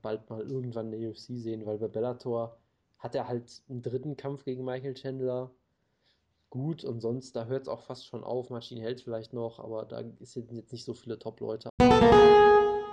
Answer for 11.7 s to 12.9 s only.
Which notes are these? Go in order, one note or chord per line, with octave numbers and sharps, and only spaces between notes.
B3
A4
A#3
G#4